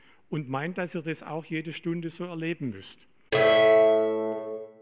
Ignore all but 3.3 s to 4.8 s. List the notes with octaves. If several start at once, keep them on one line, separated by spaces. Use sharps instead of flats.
A2 E5